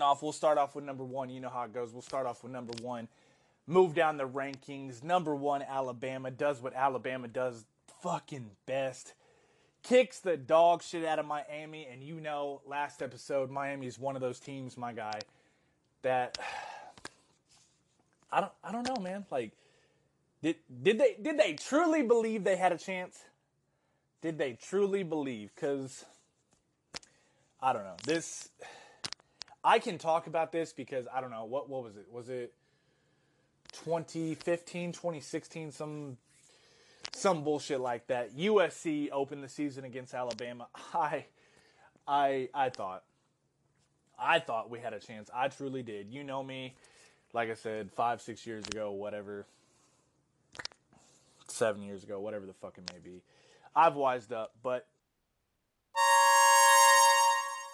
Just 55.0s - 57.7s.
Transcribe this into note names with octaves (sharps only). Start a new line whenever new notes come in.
C#5 A#5 C6